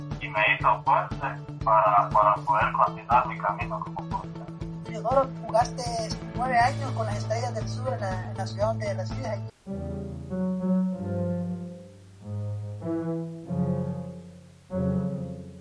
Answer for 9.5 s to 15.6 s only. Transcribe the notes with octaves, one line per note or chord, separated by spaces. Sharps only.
E2 C#3 G3
F#3
F#3
G2 F3
G#2
E3
F#2 C#3 F3
F2 C#3 F#3